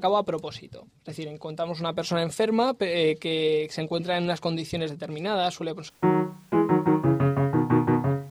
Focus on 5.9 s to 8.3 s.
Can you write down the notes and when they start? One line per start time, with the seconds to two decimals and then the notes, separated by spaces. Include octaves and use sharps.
6.02 D#3 F#3
6.52 E3 G#3
6.69 D#3 F#3
6.86 D#3 F#3
7.03 C#3 E3
7.20 C#3
7.37 C#3
7.53 B2 D#3
7.70 B2 D#3
7.87 B2 D#3
8.04 C#3